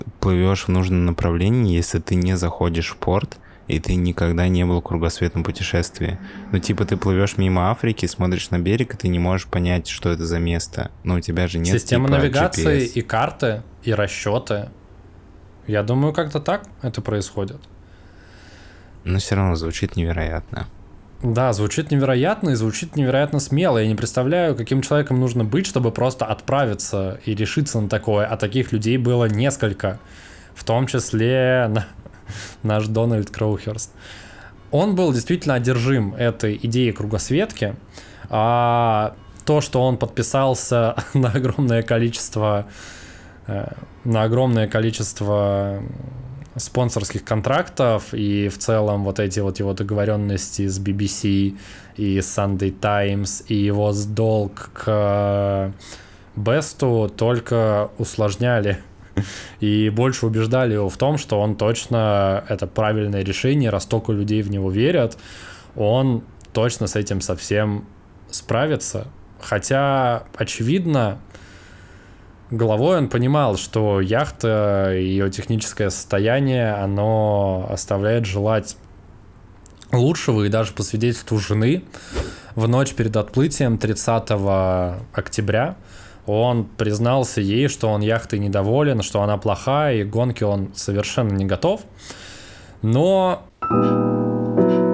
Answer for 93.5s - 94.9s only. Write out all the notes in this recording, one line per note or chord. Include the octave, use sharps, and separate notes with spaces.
E6
A#2 G3 B3 D#4 D#6
F#3 B3 E4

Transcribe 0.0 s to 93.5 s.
плывешь в нужном направлении, если ты не заходишь в порт, и ты никогда не был в кругосветном путешествии. Ну, типа, ты плывешь мимо Африки, смотришь на берег, и ты не можешь понять, что это за место. Ну, у тебя же нет Система типа, навигации GPS. и карты, и расчеты. Я думаю, как-то так это происходит. Но все равно звучит невероятно. Да, звучит невероятно и звучит невероятно смело. Я не представляю, каким человеком нужно быть, чтобы просто отправиться и решиться на такое. А таких людей было несколько. В том числе на- наш Дональд Кроухерст. Он был действительно одержим этой идеей кругосветки. А то, что он подписался на огромное количество э, на огромное количество спонсорских контрактов и в целом вот эти вот его договоренности с BBC и Sunday Times и его долг к Бесту только усложняли и больше убеждали его в том, что он точно это правильное решение, раз столько людей в него верят, он точно с этим совсем справится. Хотя, очевидно, головой он понимал, что яхта, ее техническое состояние, оно оставляет желать лучшего, и даже по свидетельству жены, в ночь перед отплытием 30 октября он признался ей, что он яхтой недоволен, что она плохая, и к гонке он совершенно не готов. Но